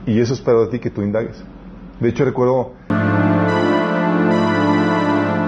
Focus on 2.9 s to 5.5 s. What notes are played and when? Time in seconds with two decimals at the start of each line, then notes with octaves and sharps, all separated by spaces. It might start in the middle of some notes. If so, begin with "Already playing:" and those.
Already playing: G#2 F3 A3 D4
3.48 B5
4.30 B5